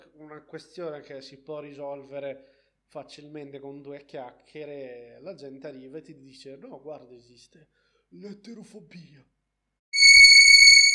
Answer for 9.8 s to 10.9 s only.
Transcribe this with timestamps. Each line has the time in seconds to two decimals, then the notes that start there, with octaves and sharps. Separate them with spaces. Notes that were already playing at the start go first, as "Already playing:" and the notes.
9.92 C#7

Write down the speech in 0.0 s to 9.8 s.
una questione che si può risolvere facilmente con due chiacchiere, la gente arriva e ti dice: No, guarda, esiste l'eterofobia.